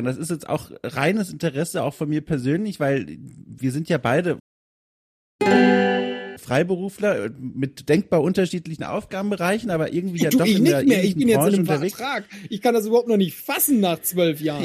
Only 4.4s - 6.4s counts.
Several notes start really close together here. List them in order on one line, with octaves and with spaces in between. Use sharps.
G#4 G3 B3 G4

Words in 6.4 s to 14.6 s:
Freiberufler mit denkbar unterschiedlichen Aufgabenbereichen, aber irgendwie ja du, doch ich in der mehr. Ich bin Branche jetzt in einem unterwegs. Vertrag. Ich kann das überhaupt noch nicht fassen nach zwölf Jahren.